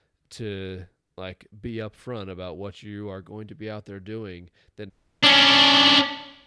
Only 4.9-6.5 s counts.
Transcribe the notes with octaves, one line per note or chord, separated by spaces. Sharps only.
C#4 D4